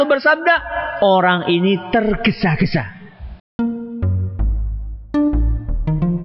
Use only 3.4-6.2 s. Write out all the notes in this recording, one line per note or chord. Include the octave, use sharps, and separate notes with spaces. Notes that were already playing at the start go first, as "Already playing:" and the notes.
A#3
F#2
G#1
D4
A1
D#1
D#3
F3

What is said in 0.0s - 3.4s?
bersabda, orang ini tergesa-gesa.